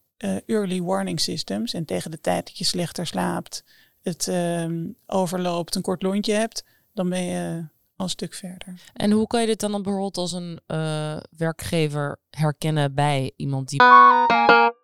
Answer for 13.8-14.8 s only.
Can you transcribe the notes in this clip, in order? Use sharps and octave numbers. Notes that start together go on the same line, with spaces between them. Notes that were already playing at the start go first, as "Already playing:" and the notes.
Already playing: B3
C#6
A#5
A#3 G#5 A#5
A#3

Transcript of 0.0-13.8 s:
uh, early warning systems. En tegen de tijd dat je slechter slaapt, het uh, overloopt, een kort lontje hebt, dan ben je al een stuk verder. En hoe kan je dit dan bijvoorbeeld als een uh, werkgever herkennen bij iemand die